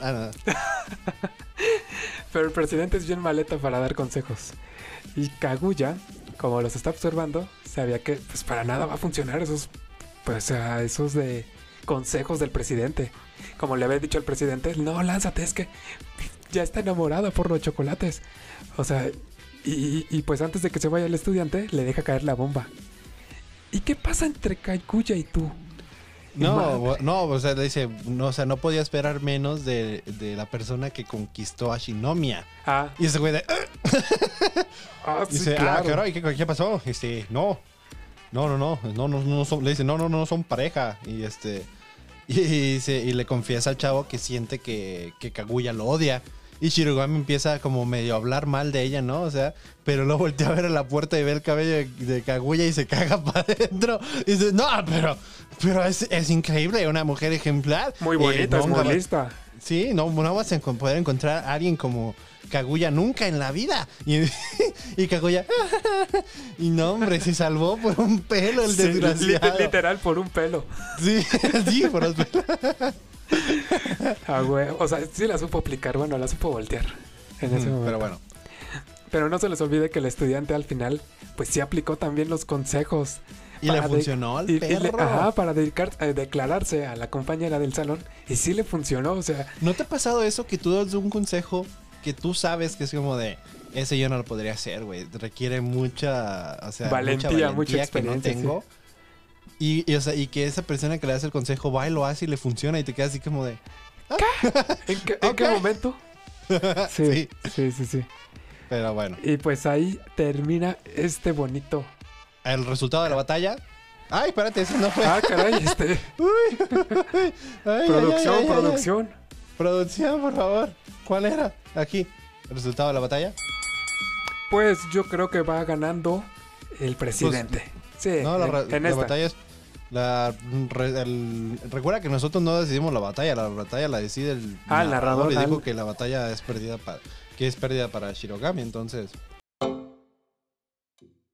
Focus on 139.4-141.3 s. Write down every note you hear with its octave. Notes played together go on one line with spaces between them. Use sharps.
C3 A3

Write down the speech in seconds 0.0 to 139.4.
Ah, no. Pero el presidente es bien maleta para dar consejos. Y Kaguya, como los está observando, sabía que pues para nada va a funcionar esos pues esos de consejos del presidente. Como le había dicho al presidente, no, lánzate, es que ya está enamorada por los chocolates. O sea, y, pues antes de que se vaya el estudiante, le deja caer la bomba. ¿Y qué pasa entre Kaguya y tú? No, no, o sea, le dice, no, o sea, no podía esperar menos de, de la persona que conquistó a Shinomiya. Ah, Y ese güey de, "Ah", ah, sí, dice, ah, claro. caray, ¿qué, qué pasó? Este, no, no, no, no, no, no, no son, le dice, no, no, no son pareja. Y este, y, y dice, y le confiesa al chavo que siente que, que Kaguya lo odia. Y Shirogami empieza como medio a hablar mal de ella, ¿no? O sea, pero luego voltea a ver a la puerta y ve el cabello de, de Kaguya y se caga para adentro. Y dice, no, pero, pero es, es increíble, una mujer ejemplar. Muy Eh, bonita, es muy lista. Sí, no, no vas a poder encontrar a alguien como Kaguya nunca en la vida. Y, y Kaguya, y no, hombre, se salvó por un pelo el Sí, desgraciado. lit- literal por un pelo. Sí, sí, por los pelos. Ah, güey. O sea, sí la supo aplicar, bueno, la supo voltear en ese momento. Pero bueno, Pero no se les olvide que el estudiante al final, pues sí aplicó también los consejos. Y le funcionó al le- perro. ajá, para dedicar, eh, declararse a la compañera del salón. Y sí le funcionó, o sea, ¿No te ha pasado eso que tú das un consejo que tú sabes que es como de ese yo no lo podría hacer, güey? Requiere mucha, o sea, Valentía, mucha que no experiencia, tengo. Y, y, o sea, y que esa persona que le das el consejo va y lo hace y le funciona y te quedas así como de. ¿en qué, en qué momento? Sí, Sí. sí, sí, sí. Pero bueno. Y pues ahí termina este bonito. El resultado de la batalla. Ay, espérate, eso no fue. Ah, caray, este. Ay, producción, ay, ay, ay. producción. Producción, por favor. ¿Cuál era? Aquí. El resultado de la batalla. Pues yo creo que va ganando el presidente. sí, Pues, No, la, en, en la esta. batalla es. La, re- el- recuerda que nosotros no decidimos la batalla, la batalla la decide el Ah, el narrador, y ah. dijo que la batalla es perdida para que es pérdida para Shirogami, entonces